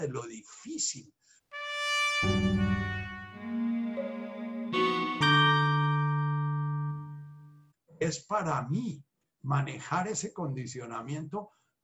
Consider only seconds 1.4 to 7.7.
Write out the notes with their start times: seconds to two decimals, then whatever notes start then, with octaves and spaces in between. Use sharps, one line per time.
1.54 D5
2.22 D#1 G2 F#3
2.58 F#4
3.34 G#3 A#3
3.97 C#5
4.73 F3 B3 D#4 F#4 C#6
5.21 D3 A#5 D6 G6 A#6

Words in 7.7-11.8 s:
es para mí manejar ese condicionamiento,